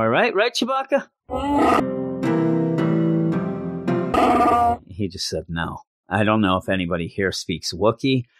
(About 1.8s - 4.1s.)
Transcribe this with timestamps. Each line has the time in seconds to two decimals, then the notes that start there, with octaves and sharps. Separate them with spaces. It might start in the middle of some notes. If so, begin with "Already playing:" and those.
Already playing: F2 C3 G3 C4
2.23 C3 E3 A#3 E4
2.78 A2 E3 G3
3.32 F2 C3 G3
3.88 C3 F3 G3 C4 F4